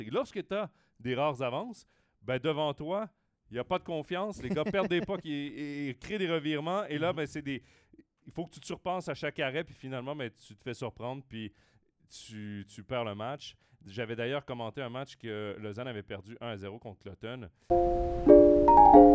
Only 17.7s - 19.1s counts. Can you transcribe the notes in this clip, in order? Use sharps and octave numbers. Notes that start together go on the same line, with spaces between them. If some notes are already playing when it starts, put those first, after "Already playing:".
Already playing: F4 C5 F5
D4 F4 G#4 D5
A#5
G#5
G5
D4 G#4 C5 F5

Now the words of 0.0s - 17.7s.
Et lorsque tu as des rares avances, ben devant toi, il n'y a pas de confiance. Les gars perdent des pas et, et créent des revirements. Et là, ben, c'est des. Il faut que tu te surpenses à chaque arrêt, puis finalement, ben, tu te fais surprendre, puis tu, tu perds le match. J'avais d'ailleurs commenté un match que Lausanne avait perdu 1 à 0 contre Cloton.